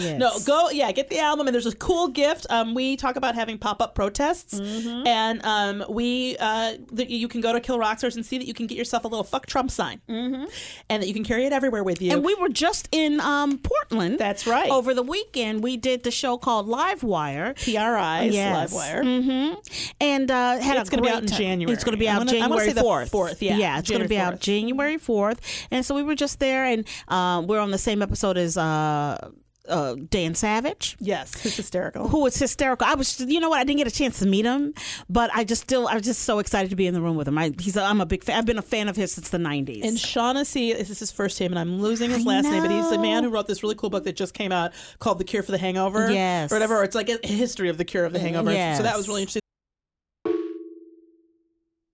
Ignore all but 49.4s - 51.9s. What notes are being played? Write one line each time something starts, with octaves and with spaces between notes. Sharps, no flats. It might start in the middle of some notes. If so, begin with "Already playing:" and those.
E4 F4 G#4 A4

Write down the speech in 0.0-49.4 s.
Yes. No, go. Yeah, get the album, and there's a cool gift. Um, we talk about having pop up protests, Mm-hmm. and um, we uh, you can go to Kill Rockstars and see that you can get yourself a little fuck Trump sign, mm-hmm. and that you can carry it everywhere with you. And we were just in um, Portland. That's right. Over the weekend, we did the show called Live Wire. PRI's Yes. Livewire. Mm-hmm. And uh, had It's a gonna be great out in time. January. It's going to be out gonna- January 4th. 4th, yeah, Yeah, it's going to be out January 4th. And so we were just there, and uh, we're on the same episode as uh, uh, Dan Savage. Yes, hysterical. Who was hysterical? I was, you know what? I didn't get a chance to meet him, but I just still, I was just so excited to be in the room with him. I, he's, a, I'm a big fan. I've been a fan of his since the '90s. And Shaughnessy, this is his first name, and I'm losing his I last name, but he's the man who wrote this really cool book that just came out called The Cure for the Hangover. Yes. Or whatever. Or it's like a history of the cure of the hangover. Yes. So that was really interesting.